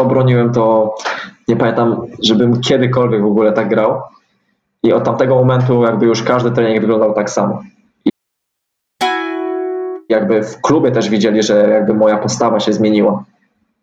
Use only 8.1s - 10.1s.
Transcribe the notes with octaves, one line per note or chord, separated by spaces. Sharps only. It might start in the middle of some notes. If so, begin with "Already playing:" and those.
E4 F#4 G#5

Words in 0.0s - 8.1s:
broniłem to nie pamiętam, żebym kiedykolwiek w ogóle tak grał. I od tamtego momentu jakby już każdy trening wyglądał tak samo. I